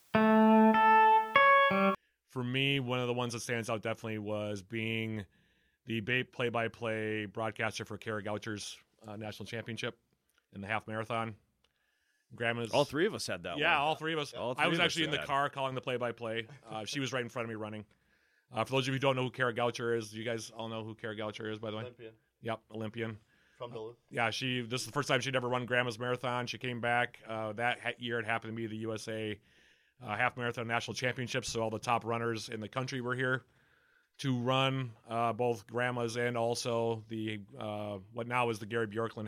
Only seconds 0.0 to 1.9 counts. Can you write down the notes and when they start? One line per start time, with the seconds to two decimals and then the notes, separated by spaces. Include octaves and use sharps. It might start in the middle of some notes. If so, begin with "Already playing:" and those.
0.15 A3
0.74 A4
1.36 C#5
1.71 G3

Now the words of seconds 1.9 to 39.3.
for me, one of the ones that stands out definitely was being the ba- play-by-play broadcaster for Kara Goucher's uh, national championship in the half marathon. Grandma's all three of us had that. yeah, one. all three of us. All I was of us actually in the had. car calling the play-by-play. Uh, she was right in front of me running. Uh, for those of you who don't know who Kara Goucher is, you guys all know who Kara Goucher is, by the way. Olympian Yep, Olympian. from Duluth. Yeah, she. This is the first time she'd ever run Grandma's Marathon. She came back uh, that ha- year. It happened to be the USA uh, Half Marathon National Championships, so all the top runners in the country were here to run uh, both Grandma's and also the uh, what now is the Gary Bjorklund